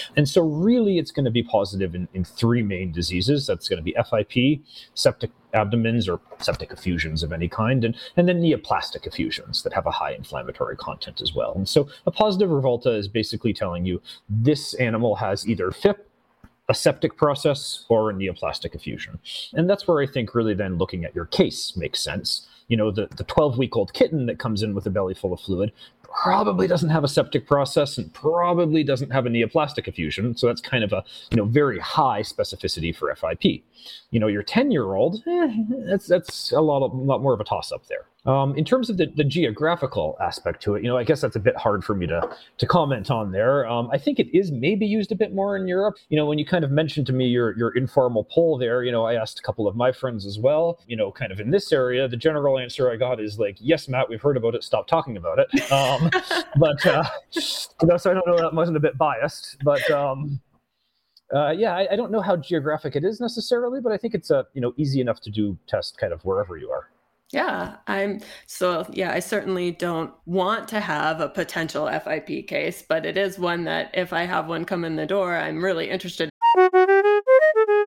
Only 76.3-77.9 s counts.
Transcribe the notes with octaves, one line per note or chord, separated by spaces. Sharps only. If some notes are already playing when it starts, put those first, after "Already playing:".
A#5
F#4
F#4
G4
G#4
C5
D#5
A4
G#4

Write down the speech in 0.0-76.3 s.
And so really it's going to be positive in, in three main diseases. That's going to be FIP, septic abdomens or septic effusions of any kind, and, and then neoplastic effusions that have a high inflammatory content as well. And so a positive Rivalta is basically telling you this animal has either FIP, a septic process, or a neoplastic effusion. And that's where I think really then looking at your case makes sense you know, the, the 12 week old kitten that comes in with a belly full of fluid probably doesn't have a septic process and probably doesn't have a neoplastic effusion. So that's kind of a you know very high specificity for FIP. You know, your 10 year old, eh, that's that's a lot, a lot more of a toss up there. Um, in terms of the, the geographical aspect to it, you know, I guess that's a bit hard for me to to comment on there. Um, I think it is maybe used a bit more in Europe. You know, when you kind of mentioned to me your your informal poll there, you know, I asked a couple of my friends as well. You know, kind of in this area, the general answer I got is like, "Yes, Matt, we've heard about it. Stop talking about it." Um, but uh, you know, so I don't know that wasn't a bit biased, but. Um, uh, yeah, I, I, don't know how geographic it is necessarily, but I think it's a you know easy enough to do test kind of wherever you are. Yeah, I'm so yeah, I certainly don't want to have a potential FIP case, but it is one that if I have one come in the door, I'm really interested